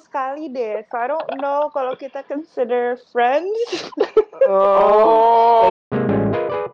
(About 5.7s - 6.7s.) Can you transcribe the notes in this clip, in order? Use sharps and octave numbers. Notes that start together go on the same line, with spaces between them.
C3 G#3 A#3
A1 G3 G#3 C#4 F4
F4 G#4 A#4 B4 D#5 G#5
G#4 B4 D5